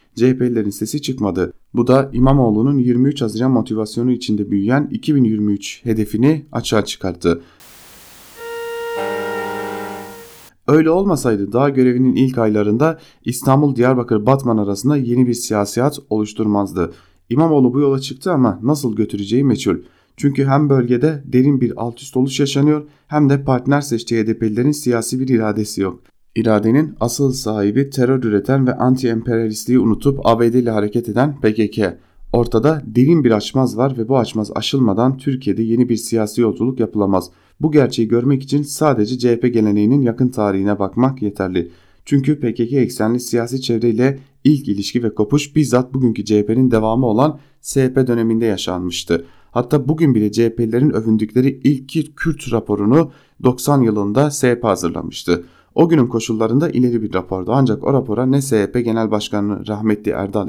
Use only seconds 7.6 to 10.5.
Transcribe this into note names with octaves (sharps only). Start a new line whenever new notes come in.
A#4
G#2 G3